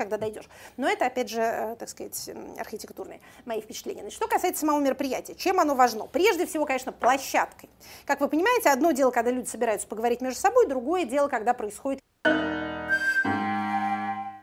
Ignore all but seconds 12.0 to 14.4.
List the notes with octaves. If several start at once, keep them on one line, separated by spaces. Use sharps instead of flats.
E1 D#4 F#6
G6
G#2 G5